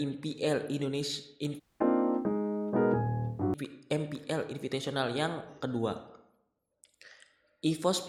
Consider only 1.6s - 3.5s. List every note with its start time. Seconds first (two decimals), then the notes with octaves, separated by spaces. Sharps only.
1.80 A#3 C4 D4 D#4 F4
2.25 G#3 D#4
2.72 B2 G#3 B3 D#4 G#4 A#4
2.93 D#1 G#5
3.39 G2 F#3